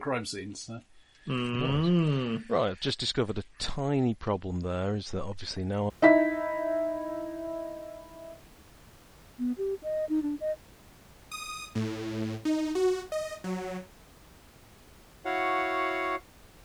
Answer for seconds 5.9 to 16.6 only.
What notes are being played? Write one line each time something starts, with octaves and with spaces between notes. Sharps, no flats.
D#4 E4 B6
B3
G4
D#5
D#4
D4
D#5
D#6
A2
D#4
F#4
D#5
F#3
E4 F#4 C#5 F5 F#5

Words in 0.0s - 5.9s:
a crime scene. So. Mm. Right, I've just discovered a tiny problem there, is that obviously now